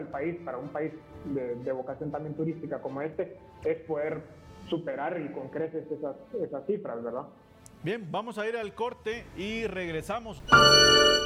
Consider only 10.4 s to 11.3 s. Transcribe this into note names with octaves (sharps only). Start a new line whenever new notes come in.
F#1 C#2 A4 D5 D6 F6 F#6